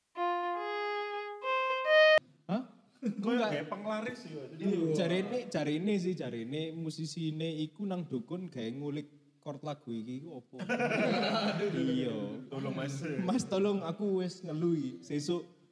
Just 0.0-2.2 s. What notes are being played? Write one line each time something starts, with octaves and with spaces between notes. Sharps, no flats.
F4
G#4
C5
D#5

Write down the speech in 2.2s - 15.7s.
Hah? Kau yang kayak penglaris ya. Jadi Cari ini, cari ini sih, cari ini musisi ini iku nang dukun kayak ngulik chord lagu iki iku opo. iya. tolong mas. Mas tolong aku wes ngelui, sesuk